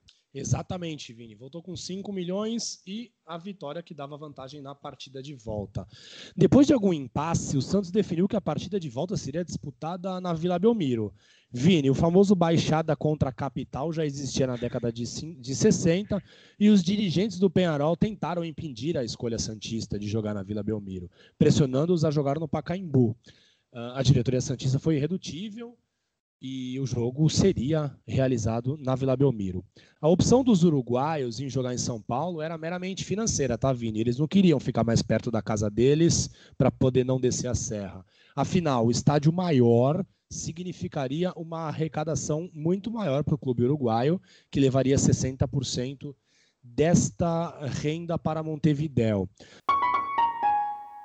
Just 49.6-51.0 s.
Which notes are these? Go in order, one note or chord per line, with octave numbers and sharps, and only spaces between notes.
C#6
B5
C#6
A#5
G#5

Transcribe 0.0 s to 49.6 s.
Exatamente, Vini. Voltou com 5 milhões e a vitória que dava vantagem na partida de volta. Depois de algum impasse, o Santos definiu que a partida de volta seria disputada na Vila Belmiro. Vini, o famoso baixada contra a capital já existia na década de, de 60 e os dirigentes do Penharol tentaram impedir a escolha santista de jogar na Vila Belmiro, pressionando-os a jogar no Pacaembu. Uh, a diretoria santista foi irredutível e o jogo seria realizado na Vila Belmiro. A opção dos uruguaios em jogar em São Paulo era meramente financeira, tá, Vini? Eles não queriam ficar mais perto da casa deles para poder não descer a serra. Afinal, o estádio maior significaria uma arrecadação muito maior para o clube uruguaio, que levaria 60% desta renda para Montevidéu.